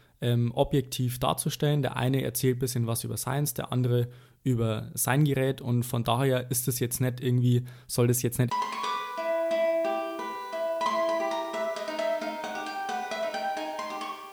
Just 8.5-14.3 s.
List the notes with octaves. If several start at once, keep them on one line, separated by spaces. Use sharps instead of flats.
B5
C6
C#6
B4 D6
E4
E4
G4
B4
E4
B5
E4 C6
B5
G4
A#5
B4 E5
D#5
D#4
E5
D#4 F5
F#5
G4
G5
B4 F#5
E5
D#4
G5
D#4 G#5
C6
G4
C#6